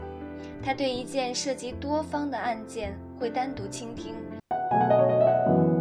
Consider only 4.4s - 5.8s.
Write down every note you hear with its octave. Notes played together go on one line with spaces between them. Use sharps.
F#5
B2 F#3 A3 G#5
F#5
D#5
C#5
D#5
E5
F#5
F#2 E3 B3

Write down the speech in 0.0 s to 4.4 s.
他对一件涉及多方的案件会单独倾听